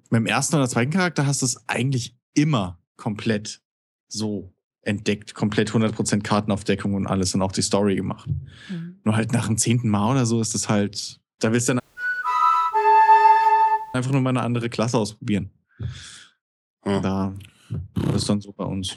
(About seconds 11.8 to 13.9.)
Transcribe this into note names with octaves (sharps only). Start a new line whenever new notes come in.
F#6
B5 D#6 E6
G#4 A5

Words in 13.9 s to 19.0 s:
einfach nur mal eine andere Klasse ausprobieren. Ja. Da das ist dann so bei uns.